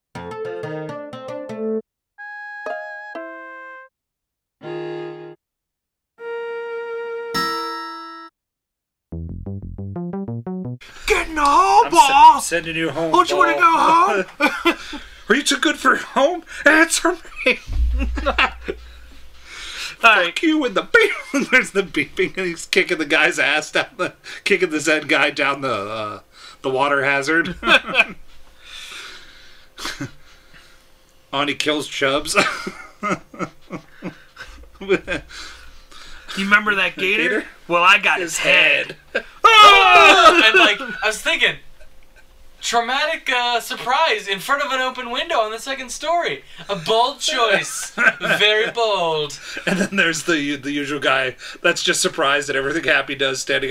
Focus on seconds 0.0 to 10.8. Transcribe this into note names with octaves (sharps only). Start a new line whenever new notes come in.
F2
A4
F3
D#3
D4
C4
D4
A3
G#5
D#5 F5
E4 C5
D#3 F4 G#4
A#4
E4 A#5
E2
F1
G2
F1
G2
F3
G3
A#2
F#3
B2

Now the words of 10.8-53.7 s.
Get in the hole, I'm ball. se- sending you home. Don't you want to go home? Are you too good for home? Answer me. All right. Fuck you with the beep. There's the beeping, and he's kicking the guy's ass down the, kicking the Zen guy down the uh, the water hazard. On he kills Chubbs. You remember that gator? Gator? Well, I got his, head. and like I was thinking, traumatic uh, surprise in front of an open window on the second story. A bold choice, very bold. And then there's the the usual guy that's just surprised at everything Happy does, standing